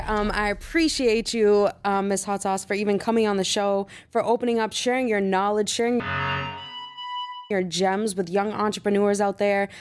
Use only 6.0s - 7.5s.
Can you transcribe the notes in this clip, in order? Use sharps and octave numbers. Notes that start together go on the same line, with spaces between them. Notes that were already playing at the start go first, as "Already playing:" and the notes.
Already playing: F#2 C#3 F#3 B3
A#5
B5
B5